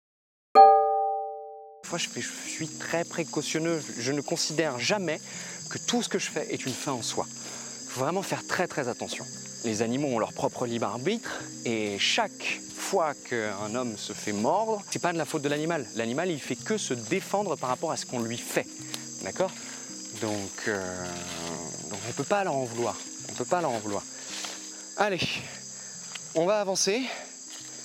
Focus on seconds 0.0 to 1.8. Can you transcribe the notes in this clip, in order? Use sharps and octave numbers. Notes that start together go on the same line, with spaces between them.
A4 D5 G5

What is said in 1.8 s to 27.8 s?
fois, je suis très précautionneux. Je ne considère jamais que tout ce que je fais est une fin en soi. Il faut vraiment faire très très attention. Les animaux ont leur propre libre arbitre et chaque fois qu'un homme se fait mordre, c'est pas de la faute de l'animal. L'animal, il fait que se défendre par rapport à ce qu'on lui fait. D'accord? Donc, euh, donc on peut pas leur en vouloir. On peut pas leur en vouloir. Allez, on va avancer